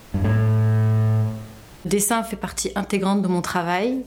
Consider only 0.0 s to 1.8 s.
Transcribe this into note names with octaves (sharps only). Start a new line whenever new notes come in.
G2
A2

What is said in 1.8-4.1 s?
dessin fait partie intégrante de mon travail.